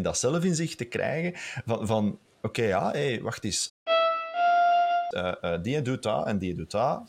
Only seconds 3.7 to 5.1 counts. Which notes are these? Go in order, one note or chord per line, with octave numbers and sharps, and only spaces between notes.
E5
F5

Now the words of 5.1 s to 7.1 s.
Uh, uh, die doet dat en die doet dat.